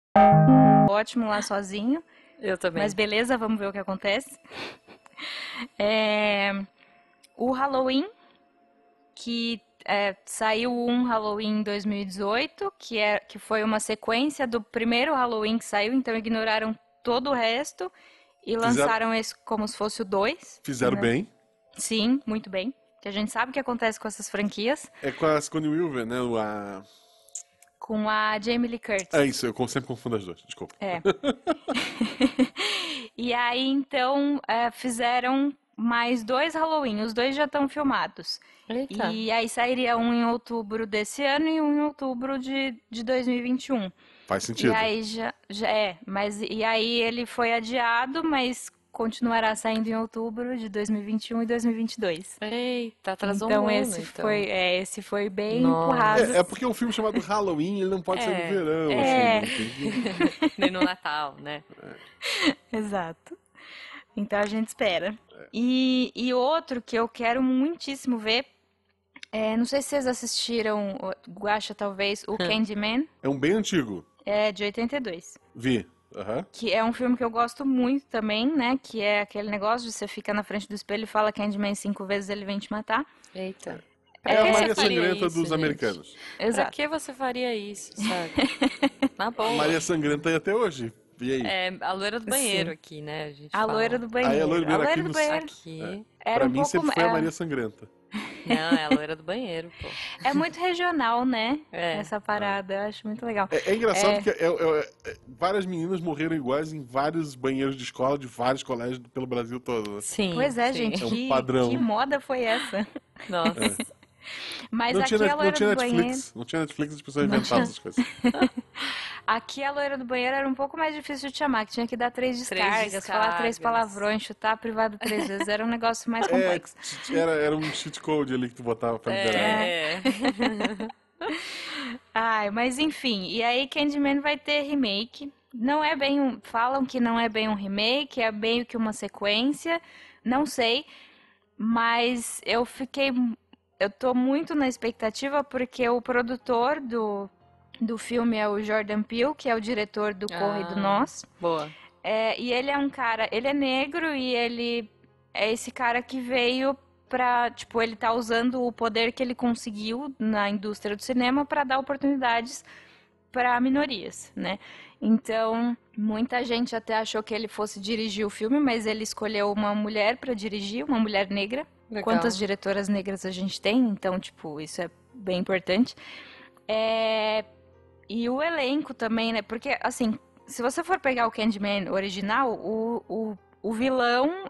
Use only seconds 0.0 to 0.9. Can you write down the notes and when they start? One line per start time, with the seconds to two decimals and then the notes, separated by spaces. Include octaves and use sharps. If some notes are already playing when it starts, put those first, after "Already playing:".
0.16 G#3 D#5 G5
0.32 D#3
0.48 C4
0.65 G#3